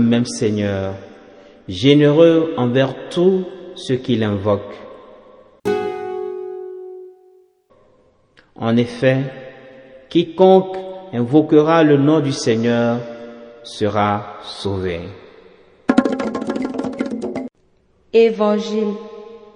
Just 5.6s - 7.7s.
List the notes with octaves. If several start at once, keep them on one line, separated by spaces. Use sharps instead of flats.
F#4 G#4